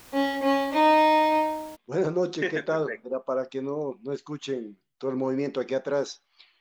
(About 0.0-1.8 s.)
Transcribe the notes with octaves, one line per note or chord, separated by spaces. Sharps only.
C#4
C#4
D#4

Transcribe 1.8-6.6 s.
Buenas noches, ¿qué tal? para que no, no escuchen todo el movimiento aquí atrás.